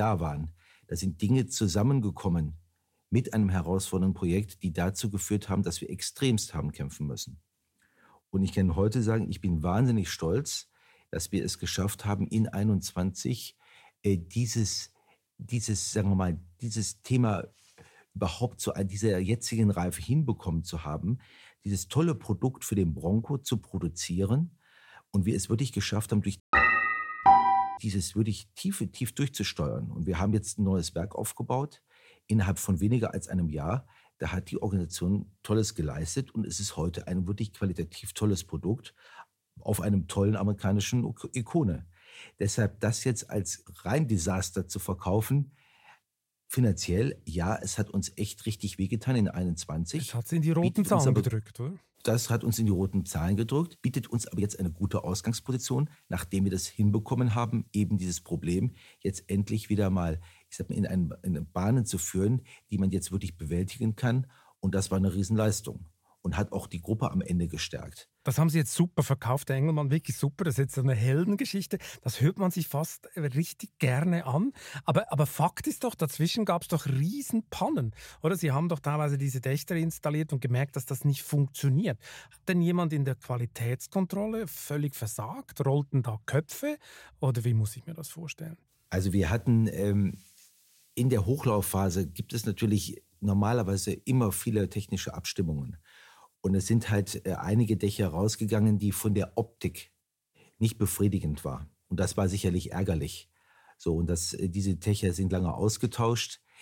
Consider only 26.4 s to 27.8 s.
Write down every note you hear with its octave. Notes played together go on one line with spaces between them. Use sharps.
D#6 A#6 B6 E7
G5 B5